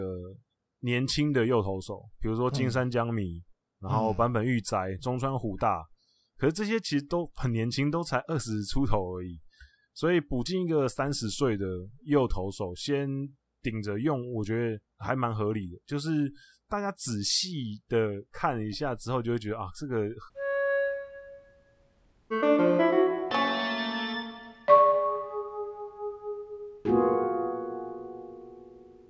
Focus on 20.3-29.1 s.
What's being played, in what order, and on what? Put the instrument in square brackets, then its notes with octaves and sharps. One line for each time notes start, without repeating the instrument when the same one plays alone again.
[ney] C#5
[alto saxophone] A3
D4
F3
E4
F#4
[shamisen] F#3 C#4 [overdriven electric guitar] A3 [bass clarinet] A#3 [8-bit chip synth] A6
[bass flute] G#4 [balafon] D5 C#6
[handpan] A#3 B3 F4 F#4 G#4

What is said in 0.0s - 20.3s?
嗯年轻的右投手，比如说金山江米，嗯、然后坂本裕哉、中川虎大，可是这些其实都很年轻，都才二十出头而已。所以补进一个三十岁的右投手，先顶着用，我觉得还蛮合理的。就是大家仔细的看一下之后，就会觉得啊，这个